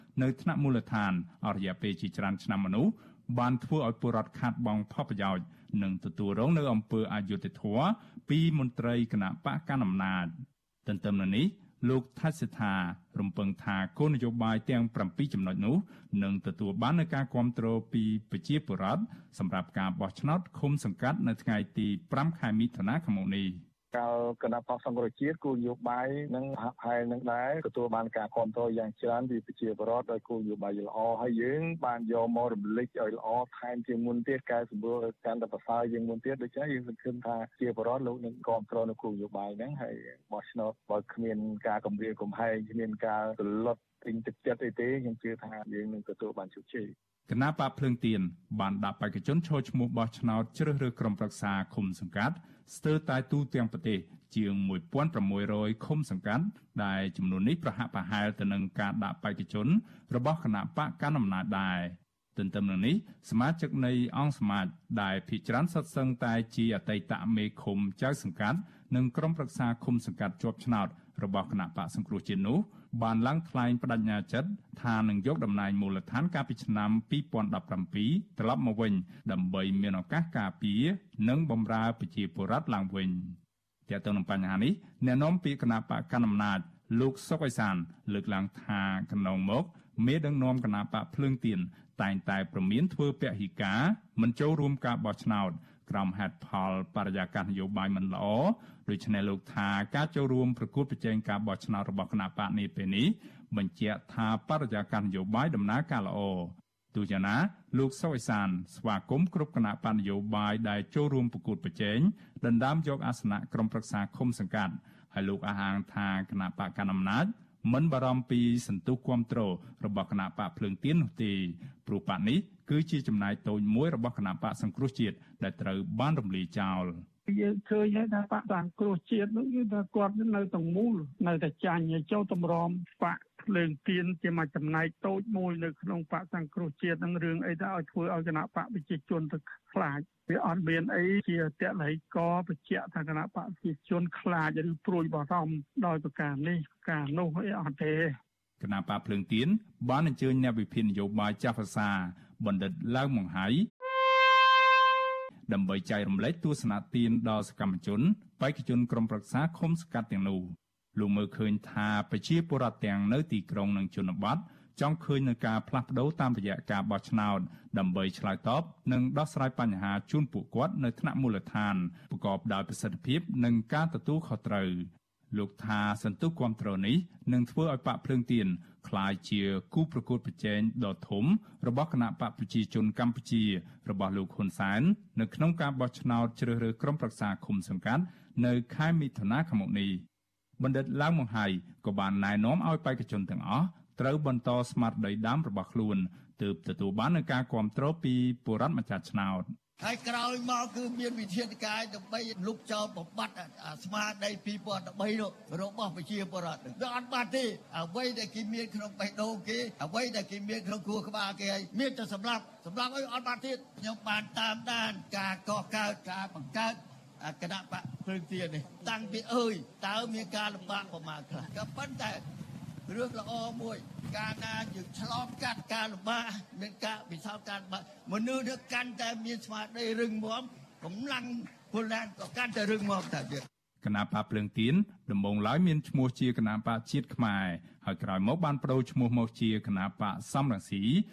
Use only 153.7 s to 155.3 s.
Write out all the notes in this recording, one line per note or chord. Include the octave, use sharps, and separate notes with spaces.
C5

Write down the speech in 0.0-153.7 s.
នៅថ្នាក់មូលដ្ឋានអរិយាពេលជាច្រើនឆ្នាំមនុស្សបានធ្វើឲ្យពលរដ្ឋខាត់បងផលប្រយោជន៍និងទទួលរងនៅអំពើអយុត្តិធម៌ពីមន្ត្រីគណៈបកកណ្ដាលអំណាចទន្ទឹមនឹងនេះលោកថាសិដ្ឋា រំពឹងថាគោលនយោបាយទាំង7ចំណុចនោះ នឹងទទួលបាននូវការគ្រប់គ្រងពីប្រជាពលរដ្ឋ សម្រាប់ការបោះឆ្នោតឃុំសង្កាត់នៅថ្ងៃទី5ខែមិថុនាឆ្នាំនេះ។ កាលគណៈបកសង្គ្រោះជាតិគោលនយោបាយនឹងហាក់ហែនឹងដែរទទួលបានការគ្រប់គ្រងយ៉ាងច្រើនពីប្រជាពលរដ្ឋដោយគោលនយោបាយល្អហើយយើងបានយកមករំលេចឲ្យល្អថែមជាងមុនទៀតកែសម្រួលកាន់តែប្រសើរជាងមុនទៀតដូច្នេះយើងសង្ឃឹមថាជាពលរដ្ឋលោកនឹងគ្រប់គ្រងនៅគោលនយោបាយហ្នឹងហើយបោះឆ្នោតបើគ្មានការគម្រាមកំហែងគ្មានការទលត់ ពេញទឹកចិត្តអីទេខ្ញុំជឿថាយើងនឹងទទួលបានជោគជ័យគណៈបកភ្លើងទៀនបានដាក់បេក្ខជនឈរឈ្មោះបោះឆ្នោតជ្រើសរើសក្រុមប្រឹក្សាឃុំសង្កាត់ស្ទើរតែទូទាំងប្រទេសជាង 1600ឃុំសង្កាត់ ដែលចំនួននេះប្រហាក់ប្រហែលទៅនឹងការដាក់បេក្ខជនរបស់គណៈបកកណ្ដាលអំណាចដែរទន្ទឹមនឹងនេះសមាជិកនៃអង្គសមាជដែលភិជាច្រើនសុទ្ធសឹងតែជាអតីតមេឃុំចៅសង្កាត់និងក្រុមប្រឹក្សាឃុំសង្កាត់ជាប់ឆ្នោតរបស់គណៈបកសង្គ្រោះជាតិនោះបានឡើងថ្លែងបដិញ្ញាចិត្តថានឹងយកតំណែងមូលដ្ឋានកាលពីឆ្នាំ 2017ត្រឡប់មកវិញ ដើម្បីមានឱកាសការពារនិងបម្រើប្រជាពលរដ្ឋឡើងវិញទាក់ទងនឹងបញ្ហានេះអ្នកនាំពាក្យគណៈបកកណ្ដាលអំណាចលោកសុកអេសានលើកឡើងថាកន្លងមកមេដឹកនាំគណៈបកភ្លើងទៀនតែងតែប្រមានធ្វើពហិការមិនចូលរួមការបោះឆ្នោតក្រោមហេតុផលបរិយាកាសនយោបាយមិនល្អដូច្នេះលោកថាការចូលរួមប្រគួតប្រជែងការបោះឆ្នោតរបស់គណៈបកនេះពេលនេះបញ្ជាក់ថាបរិយាកាសនយោបាយដំណើរការល្អទូយ៉ាងណាលោកសុអេសានស្វាគមន៍គ្រប់គណៈបញ្ញយោបាយដែលចូលរួមប្រគួតប្រជែងដណ្ដើមយកអាសនៈក្រុមប្រឹក្សាឃុំសង្កាត់ហើយលោកអះអាងថាគណៈបកកណ្ដាលអំណាចមិនបារម្ភពីសន្ទុះគ្រប់គ្រងរបស់គណៈបកភ្លើងទៀននោះទេព្រោះបកនេះគឺជាចំណាយតូចមួយរបស់គណៈបកសង្គ្រោះជាតិដែលត្រូវបានរំលាយចោលយើងឃើញថាបកសង្គ្រោះជាតិនោះគឺថាគាត់នៅទាំងមូលនៅតែចាញ់ចូលតម្រាំបកភ្លើងទៀនជាមួយចំណែកតូចមួយនៅក្នុងបកសង្គ្រោះជាតិនឹងរឿងអីទៅឲ្យធ្វើឲ្យគណៈបកប្រជាជនទៅខ្លាចវាអត់មានអីជាតល័យកបញ្ជាក់ថាគណៈបកប្រជាជនខ្លាចឬព្រួយបារម្ភដោយប្រការនេះការនោះអីអត់ទេគណៈបកភ្លើងទៀនបានអញ្ជើញអ្នកវិភាគនយោបាយចាស់ភាសាបណ្ឌិតឡើងមង្ហៃ